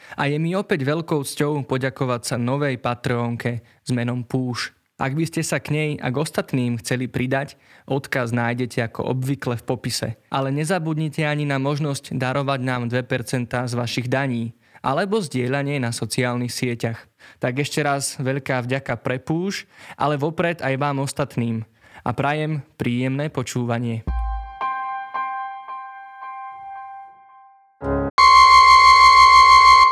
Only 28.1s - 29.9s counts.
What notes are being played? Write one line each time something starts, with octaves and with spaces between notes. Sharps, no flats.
C6 C#6